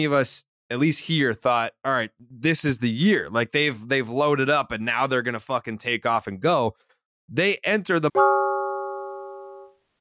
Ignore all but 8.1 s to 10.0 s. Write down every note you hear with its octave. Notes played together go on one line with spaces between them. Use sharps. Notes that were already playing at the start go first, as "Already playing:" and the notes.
G4 C#5 G#5 C#6 D#6 F6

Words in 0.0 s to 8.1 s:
of us, at least here, thought, all right, this is the year. Like they've they've loaded up and now they're gonna fucking take off and go. They enter the